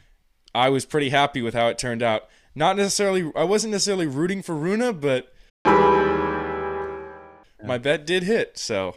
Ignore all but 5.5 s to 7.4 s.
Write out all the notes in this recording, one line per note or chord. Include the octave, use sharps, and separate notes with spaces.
D#2 E3 G3 G#3 B5 E6